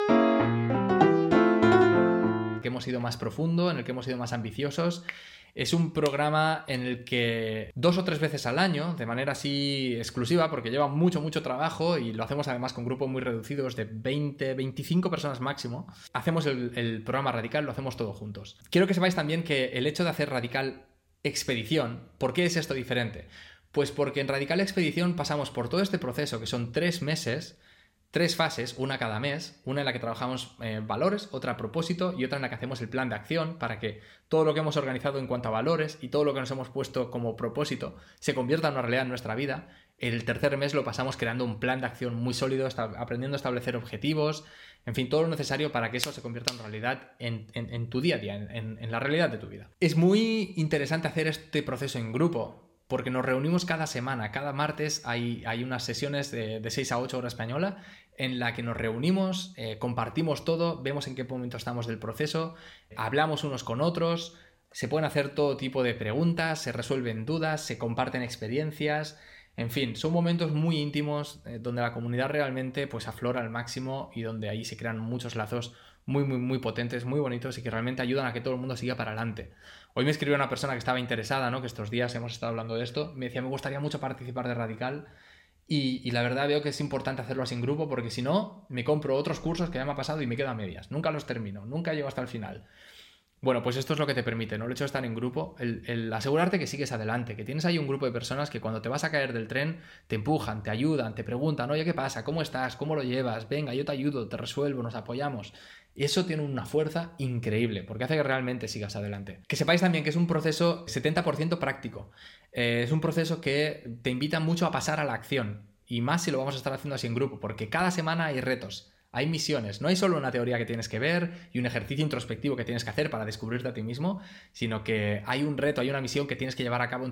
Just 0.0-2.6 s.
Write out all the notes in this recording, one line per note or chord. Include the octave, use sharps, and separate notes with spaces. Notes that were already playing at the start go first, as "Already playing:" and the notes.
Already playing: G#4
A#3 C#4 E4
A#2
G3 C4
F#4
E3 G4
A3 C4 E4 F4
A2 F4
F#4
F4
F3 A3 C4
A2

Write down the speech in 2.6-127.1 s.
que hemos ido más profundo, en el que hemos sido más ambiciosos. Es un programa en el que dos o tres veces al año, de manera así exclusiva, porque lleva mucho, mucho trabajo y lo hacemos además con grupos muy reducidos de 20, 25 personas máximo, hacemos el, el programa Radical, lo hacemos todos juntos. Quiero que sepáis también que el hecho de hacer Radical Expedición, ¿por qué es esto diferente? Pues porque en Radical Expedición pasamos por todo este proceso, que son tres meses, tres fases, una cada mes, una en la que trabajamos eh, valores, otra propósito y otra en la que hacemos el plan de acción para que todo lo que hemos organizado en cuanto a valores y todo lo que nos hemos puesto como propósito se convierta en una realidad en nuestra vida. El tercer mes lo pasamos creando un plan de acción muy sólido, aprendiendo a establecer objetivos, en fin, todo lo necesario para que eso se convierta en realidad en, tu día a día, en, la realidad de tu vida. Es muy interesante hacer este proceso en grupo, porque nos reunimos cada semana, cada martes hay, hay unas sesiones de, de, 6 a 8 horas española en la que nos reunimos, eh, compartimos todo, vemos en qué momento estamos del proceso, hablamos unos con otros, se pueden hacer todo tipo de preguntas, se resuelven dudas, se comparten experiencias, en fin, son momentos muy íntimos eh, donde la comunidad realmente pues aflora al máximo y donde ahí se crean muchos lazos muy, muy, muy potentes, muy bonitos y que realmente ayudan a que todo el mundo siga para adelante. Hoy me escribió una persona que estaba interesada, ¿no? que estos días hemos estado hablando de esto, me decía, me gustaría mucho participar de Radical y, la verdad veo que es importante hacerlo así en grupo porque si no, me compro otros cursos que ya me ha pasado y me quedo a medias, nunca los termino, nunca llego hasta el final. Bueno, pues esto es lo que te permite, ¿no? El hecho de estar en grupo, el, asegurarte que sigues adelante, que tienes ahí un grupo de personas que cuando te vas a caer del tren te empujan, te ayudan, te preguntan, oye, ¿qué pasa? ¿Cómo estás? ¿Cómo lo llevas? Venga, yo te ayudo, te resuelvo, nos apoyamos. Eso tiene una fuerza increíble, porque hace que realmente sigas adelante. Que sepáis también que es un proceso 70% práctico. Eh, es un proceso que te invita mucho a pasar a la acción. Y más si lo vamos a estar haciendo así en grupo, porque cada semana hay retos. Hay misiones, no hay solo una teoría que tienes que ver y un ejercicio introspectivo que tienes que hacer para descubrirte a ti mismo, sino que hay un reto, hay una misión que tienes que llevar a cabo en